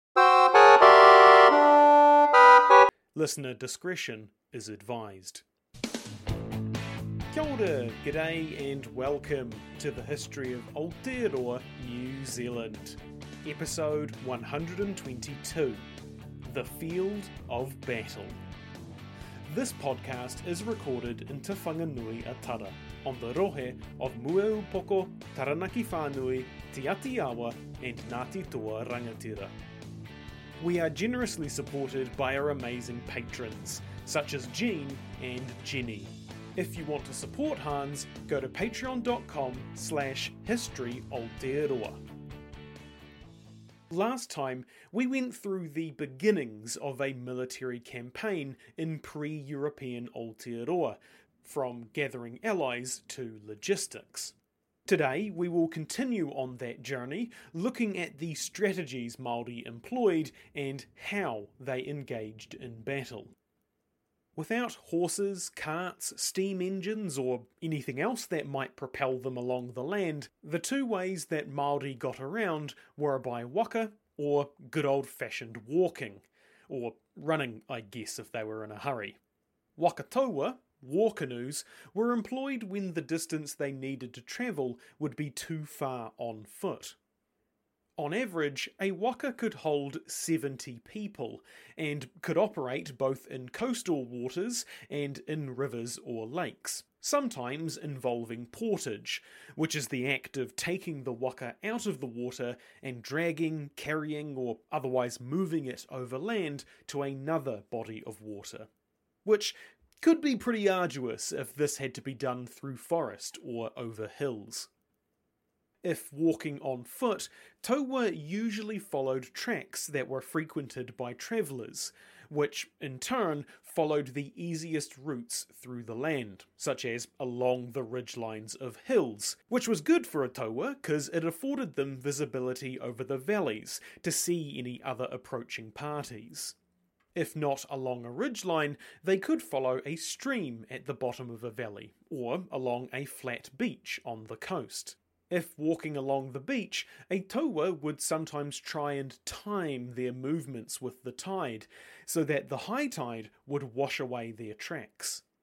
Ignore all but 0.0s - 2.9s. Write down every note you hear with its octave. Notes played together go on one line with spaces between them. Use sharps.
F#4 C5 G5 E6
G#4 A#4 C#5 F#5 G#5 A5
F#4 G4 A#4 D5 E5 C6
D4
B4 G5 B5 D#6 F6
G4 B4 C#5 G#5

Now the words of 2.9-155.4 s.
Listener discretion is advised. Kia ora, g'day, and welcome to the history of Aotearoa, New Zealand. Episode 122 The Field of Battle. This podcast is recorded in Te Whanganui-a-Tara, on the rohe of Muaūpoko, Taranaki Whanui, Te Ati and Ngāti Toa Rangatira. We are generously supported by our amazing patrons, such as Jean and Jenny. If you want to support Hans, go to patreon.com slash historyaotearoa. Last time, we went through the beginnings of a military campaign in pre European Aotearoa, from gathering allies to logistics. Today, we will continue on that journey, looking at the strategies Māori employed and how they engaged in battle. Without horses, carts, steam engines, or anything else that might propel them along the land, the two ways that Māori got around were by waka or good old fashioned walking, or running, I guess, if they were in a hurry. Wakatoa, war canoes, were employed when the distance they needed to travel would be too far on foot. On average, a waka could hold 70 people and could operate both in coastal waters and in rivers or lakes, sometimes involving portage, which is the act of taking the waka out of the water and dragging, carrying, or otherwise moving it over land to another body of water. Which could be pretty arduous if this had to be done through forest or over hills. If walking on foot, Taua usually followed tracks that were frequented by travellers, which in turn followed the easiest routes through the land, such as along the ridgelines of hills, which was good for a Taua because it afforded them visibility over the valleys to see any other approaching parties. If not along a ridgeline, they could follow a stream at the bottom of a valley, or along a flat beach on the coast. If walking along the beach, a taua would sometimes try and time their movements with the tide, so that the high tide would wash away their tracks.